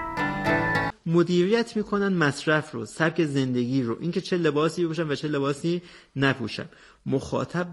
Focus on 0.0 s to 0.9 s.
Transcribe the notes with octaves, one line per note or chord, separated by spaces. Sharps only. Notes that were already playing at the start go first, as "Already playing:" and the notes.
Already playing: A#3 E4
D3 G3 D4
A2 E3 A3 D4 A4
C#4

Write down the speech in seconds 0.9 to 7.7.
مدیریت می‌کنن مصرف رو سبک زندگی رو. اینکه چه لباسی بپوشن و چه لباسی نپوشن. مخاطب